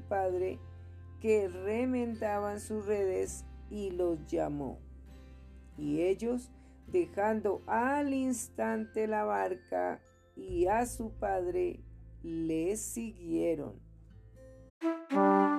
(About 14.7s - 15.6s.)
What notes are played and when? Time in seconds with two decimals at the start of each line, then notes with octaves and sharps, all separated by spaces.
14.82 E4
15.10 C#4
15.15 G3 D4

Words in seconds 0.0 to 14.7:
padre, que remendaban sus redes y los llamó. Y ellos, dejando al instante la barca y a su padre, le siguieron.